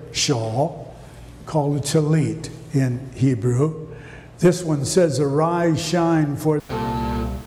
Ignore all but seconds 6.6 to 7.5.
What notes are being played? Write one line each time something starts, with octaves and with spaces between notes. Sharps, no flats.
C2 A#2 A4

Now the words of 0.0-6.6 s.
shawl called a talit in Hebrew. This one says, Arise, shine, for